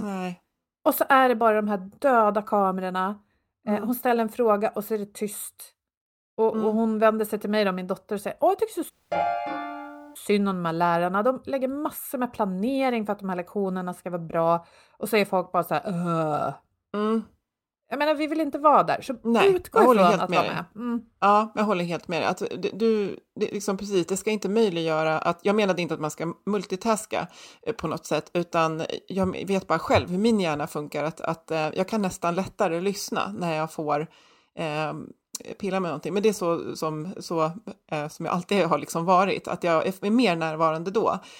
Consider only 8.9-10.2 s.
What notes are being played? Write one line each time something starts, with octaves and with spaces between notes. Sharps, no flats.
D5 F5 G5 G#5
D4 D5